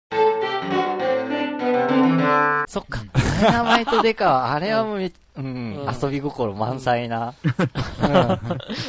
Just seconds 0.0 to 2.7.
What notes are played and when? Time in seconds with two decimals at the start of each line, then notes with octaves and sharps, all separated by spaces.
0.12 A2 A4
0.26 A2
0.41 C3 G4
0.62 F#2
0.71 G2 F#4
1.00 A2 C4
1.30 D4
1.59 B2 B3
1.74 C3
1.88 D3 C4
2.03 E3
2.18 D3 D4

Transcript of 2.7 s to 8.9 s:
そっか。ダイナマイトデカは、あれはもうめ、うん、うん遊び心満載な。あ